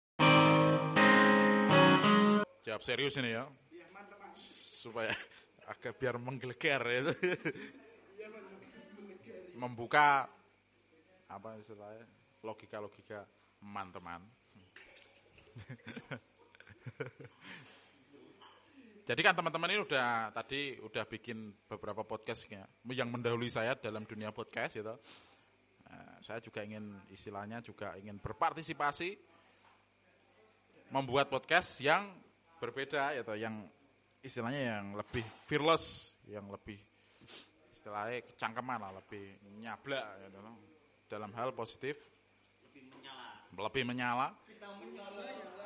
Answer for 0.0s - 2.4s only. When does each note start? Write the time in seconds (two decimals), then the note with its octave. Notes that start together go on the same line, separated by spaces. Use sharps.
0.20 D#3 C4 D5
0.96 G#3 C4 C#4 D#4
1.69 D#3 F#3 C#4
2.04 G#3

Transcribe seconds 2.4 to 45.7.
jawab serius ini ya, supaya agak biar menggelegar ya. Membuka apa istilahnya logika-logika teman-teman. Jadi kan teman-teman ini udah tadi udah bikin beberapa podcastnya yang mendahului saya dalam dunia podcast gitu. Nah, saya juga ingin istilahnya juga ingin berpartisipasi membuat podcast yang berbeda gitu, yang istilahnya yang lebih fearless, yang lebih istilahnya kecangkeman lah, lebih nyablak gitu loh. dalam hal positif, lebih menyala.